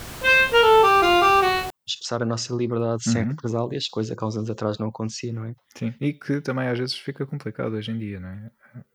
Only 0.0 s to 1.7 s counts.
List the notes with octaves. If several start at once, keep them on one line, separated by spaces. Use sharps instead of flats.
C5
A#4
A4
G4
F4
G4
F#4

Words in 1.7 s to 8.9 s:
expressar a nossa liberdade sem uhum. represálias, coisa que há uns anos atrás não acontecia, não é? Sim, e que também às vezes fica complicado hoje em dia, não é?